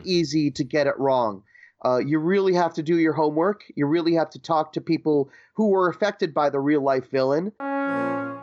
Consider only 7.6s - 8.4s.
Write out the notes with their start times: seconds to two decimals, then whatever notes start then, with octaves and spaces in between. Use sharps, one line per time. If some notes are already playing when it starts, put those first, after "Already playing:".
Already playing: C#4
7.87 A#2 F3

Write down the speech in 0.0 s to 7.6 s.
easy to get it wrong. Uh, you really have to do your homework. You really have to talk to people who were affected by the real life villain